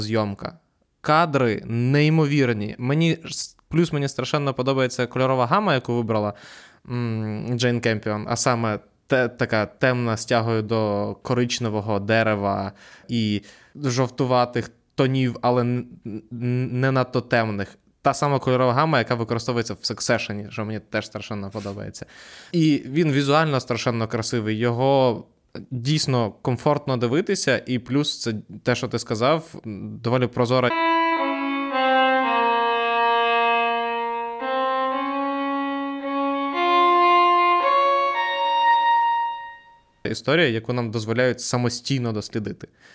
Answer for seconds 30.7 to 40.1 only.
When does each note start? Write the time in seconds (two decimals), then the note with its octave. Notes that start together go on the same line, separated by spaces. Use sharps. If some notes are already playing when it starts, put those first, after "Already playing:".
Already playing: E4
31.18 C#4
31.72 C4
32.25 A#3
34.40 C4
34.93 C#4
36.01 C#4
36.55 F4
37.62 C#5
38.16 A#5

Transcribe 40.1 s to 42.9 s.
історія, яку нам дозволяють самостійно дослідити.